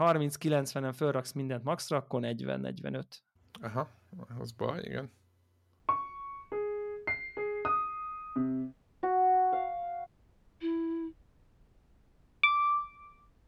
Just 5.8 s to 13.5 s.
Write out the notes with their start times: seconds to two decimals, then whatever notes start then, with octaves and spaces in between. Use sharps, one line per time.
5.89 C#6
6.52 G#4
7.07 C7
7.37 G#4
7.65 D#6
8.36 C3
9.03 F#4
9.53 F5
10.61 E4
12.43 D6